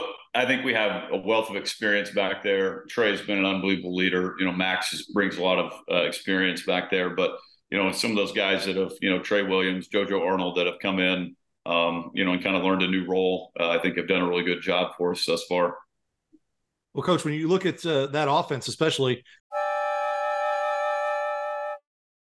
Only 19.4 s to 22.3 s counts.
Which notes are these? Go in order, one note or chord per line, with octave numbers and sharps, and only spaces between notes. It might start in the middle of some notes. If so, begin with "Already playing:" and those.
D5 G5 G#5 E6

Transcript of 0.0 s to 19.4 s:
I think we have a wealth of experience back there. Trey's been an unbelievable leader. You know, Max brings a lot of uh, experience back there, but you know, some of those guys that have, you know, Trey Williams, JoJo Arnold that have come in, um, you know, and kind of learned a new role. Uh, I think have done a really good job for us thus far. Well, coach, when you look at uh, that offense, especially,